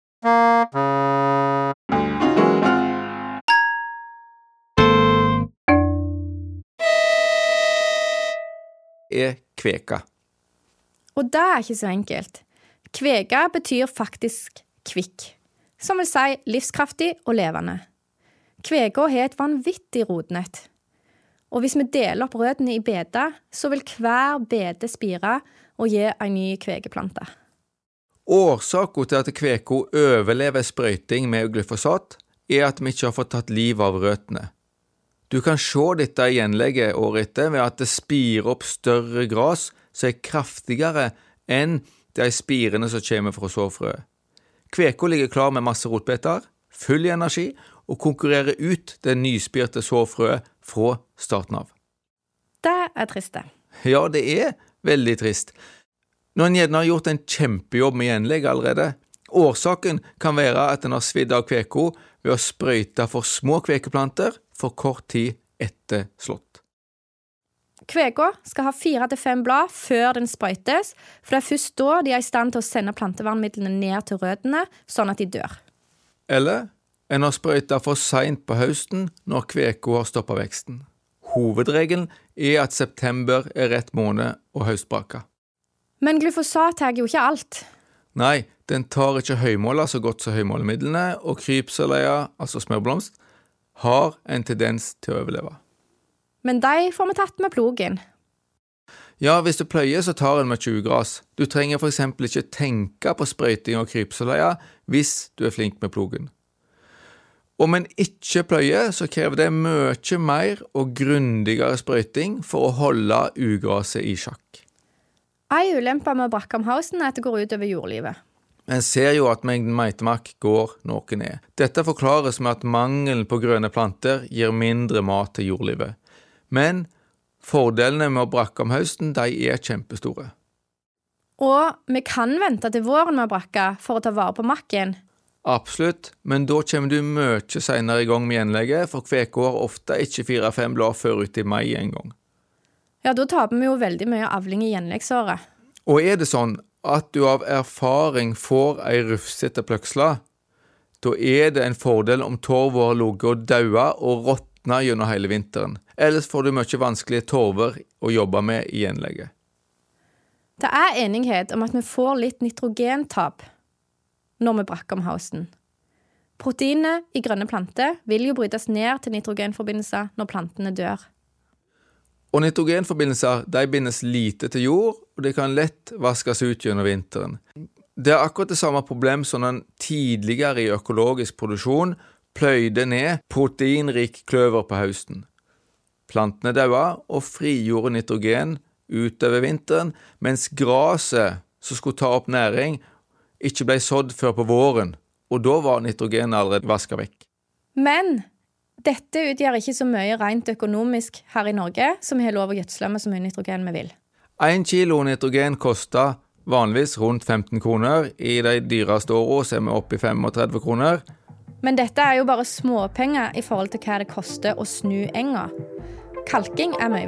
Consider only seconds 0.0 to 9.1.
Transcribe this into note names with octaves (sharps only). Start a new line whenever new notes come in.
A#3
C#3
D2 G2
C#3 C#4 D#4 F4 F#4
E3 F#3 G#3 A#3 C#4 F#4
G#1 C4 F4 F#5 F6
A#5 G#6
G#1 A#3 A4 C5
F2 D4 D5
D#5 E5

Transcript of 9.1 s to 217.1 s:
er kveka. Og det er ikke så enkelt. Kvega betyr faktisk kvikk, som vil si livskraftig og levende. Kvega har et vanvittig rotnett. Og hvis vi deler opp røttene i beder, så vil hver bede spire og gi ei ny kvegeplante. Årsaken til at kveka overlever sprøyting med glyfosat, er at vi ikke har fått tatt livet av røttene. Du kan se dette i gjenlegget året etter ved at det spirer opp større gras som er kraftigere enn de spirene som kommer fra såfrøet. Kveka ligger klar med masse rotbeter, full i energi, og konkurrerer ut det nyspirte såfrøet fra starten av. Det er trist, det. Ja, det er veldig trist. Når en gjerne har gjort en kjempejobb med gjenlegg allerede. Årsaken kan være at en har svidd av kveka ved å sprøyte for små kvekeplanter for kort tid etter slått. Kvega skal ha fire til fem blad før den sprøytes, for det er først da de er i stand til å sende plantevernmidlene ned til røttene, sånn at de dør. Eller en har sprøyta for seint på høsten når kveka har stoppa veksten. Hovedregelen er at september er rett måned å høstbrake. Men glyfosat tar jo ikke alt. Nei, den tar ikke høymåler så godt som høymålemidlene, og krypseleia, altså smørblomst, har en tendens til å overleve. Men de får vi tatt med plogen. Ja, hvis du pløyer, så tar en mye ugras. Du trenger eksempel ikke tenke på sprøyting og krypseleia hvis du er flink med plogen. Om en ikke pløyer, så krever det mye mer og grundigere sprøyting for å holde ugraset i sjakk. Ei ulempe med Brakkamhausen er at det går utover jordlivet. En ser jo at mengden meitemark går noe ned. Dette forklares med at mangelen på grønne planter gir mindre mat til jordlivet. Men fordelene med å brakke om høsten de er kjempestore. Og vi kan vente til våren med å brakke for å ta vare på makken. Absolutt, men da kommer du mye senere i gang med gjenlegget, for kveka har ofte ikke fire-fem blad før uti mai en gang. Ja, da taper vi jo veldig mye avling i gjenleggsåret. Og er det sånn at du av erfaring får ei rufsete pløksle, da er det en fordel om torva har ligget og daua og råtna gjennom hele vinteren. Ellers får du mye vanskelige torver å jobbe med i gjenlegget. Det er enighet om at vi får litt nitrogentap når vi brakker om hausten. Proteinet i grønne planter vil jo brytes ned til nitrogenforbindelser når plantene dør. Og nitrogenforbindelser de bindes lite til jord, og de kan lett vaskes ut gjennom vinteren. Det er akkurat det samme problem som den tidligere i økologisk produksjon pløyde ned proteinrik kløver på høsten. Plantene daua og frigjorde nitrogen utover vinteren, mens gresset som skulle ta opp næring, ikke ble sådd før på våren, og da var nitrogenet allerede vaska vekk. Men dette utgjør ikke så mye rent økonomisk her i Norge, som har lov å gjødsle med så mye nitrogen vi vil. Én kilo nitrogen koster vanligvis rundt 15 kroner. I de dyreste årene er vi oppe i 35 kroner. Men dette er jo bare småpenger i forhold til hva det koster å snu enga. Kalking er mye